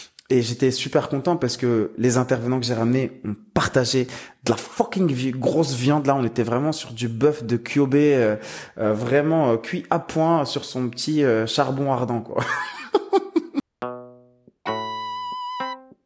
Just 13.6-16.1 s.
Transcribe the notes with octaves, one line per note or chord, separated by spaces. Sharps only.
B2
A2 F#4 B5
C4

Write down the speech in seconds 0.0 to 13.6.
Et j'étais super content parce que les intervenants que j'ai ramenés ont partagé de la fucking grosse viande. Là, on était vraiment sur du bœuf de Kyobe, euh, euh, vraiment euh, cuit à point sur son petit charbon ardent, quoi.